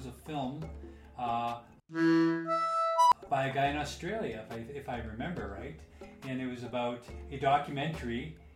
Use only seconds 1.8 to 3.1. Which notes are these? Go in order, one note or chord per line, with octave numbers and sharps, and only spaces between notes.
E3
E5
B5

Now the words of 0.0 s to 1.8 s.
a film uh,